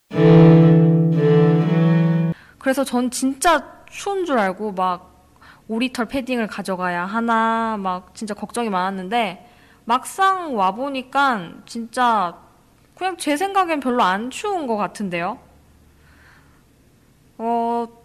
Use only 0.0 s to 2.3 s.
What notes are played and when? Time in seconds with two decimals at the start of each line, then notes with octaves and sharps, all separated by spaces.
0.13 D3 E3
1.15 D3 E3
1.66 E3 F#3